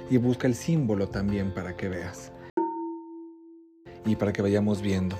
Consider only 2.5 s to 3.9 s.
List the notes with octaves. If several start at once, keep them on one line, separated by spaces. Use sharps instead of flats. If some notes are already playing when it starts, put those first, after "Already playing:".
E4